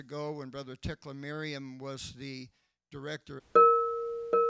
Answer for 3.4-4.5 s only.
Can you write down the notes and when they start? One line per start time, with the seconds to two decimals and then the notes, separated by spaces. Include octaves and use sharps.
3.55 A#4
4.33 A#4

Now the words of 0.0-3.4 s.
ago when Brother Tekla was the director